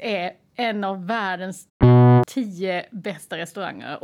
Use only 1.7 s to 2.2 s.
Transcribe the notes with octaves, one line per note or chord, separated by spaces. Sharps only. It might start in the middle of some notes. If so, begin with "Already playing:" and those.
B2